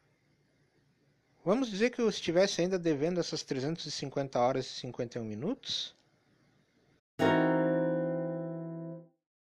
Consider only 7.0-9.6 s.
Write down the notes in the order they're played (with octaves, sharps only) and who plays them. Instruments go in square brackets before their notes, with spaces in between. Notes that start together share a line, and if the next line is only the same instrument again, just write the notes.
[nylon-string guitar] E3 C4 D#4 F#4 A#4